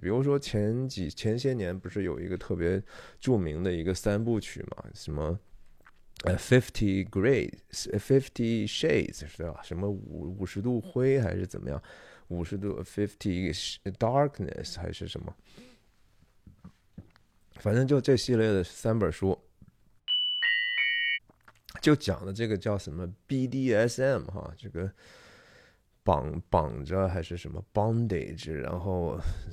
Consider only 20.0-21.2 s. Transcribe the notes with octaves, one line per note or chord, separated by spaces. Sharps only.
F#7
A#6 B6 F7
C#7 D7